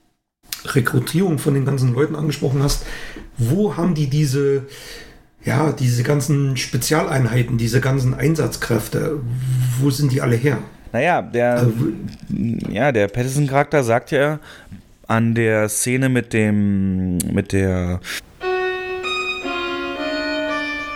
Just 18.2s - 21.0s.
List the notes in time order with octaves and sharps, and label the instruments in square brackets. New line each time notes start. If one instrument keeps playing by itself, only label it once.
[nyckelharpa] F#4
D#6
C#4 F4
D4 D#5
D5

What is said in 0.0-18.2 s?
Rekrutierung von den ganzen Leuten angesprochen hast, wo haben die diese, ja, diese ganzen Spezialeinheiten, diese ganzen Einsatzkräfte, wo sind die alle her? Naja, der, Also, ja, der Patterson-Charakter sagt ja an der Szene mit dem, mit der,